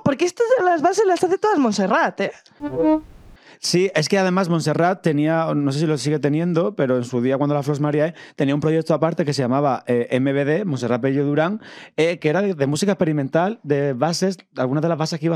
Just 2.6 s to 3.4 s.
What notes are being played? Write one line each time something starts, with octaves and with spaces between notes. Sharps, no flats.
D4
C3
E3
D#4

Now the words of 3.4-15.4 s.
Sí, es que además Montserrat tenía, no sé si lo sigue teniendo, pero en su día cuando la Flos María tenía un proyecto aparte que se llamaba eh, MBD, Montserrat Bello Durán, eh, que era de, de música experimental, de bases, algunas de las bases que iba